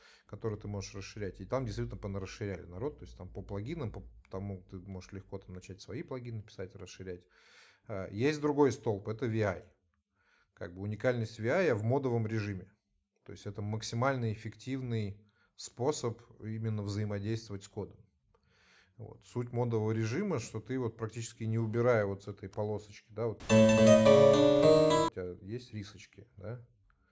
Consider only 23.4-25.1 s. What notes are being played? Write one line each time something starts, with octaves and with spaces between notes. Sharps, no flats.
A2 A5
A5
A2
D#5
C#3 D5
D4
D#3
E4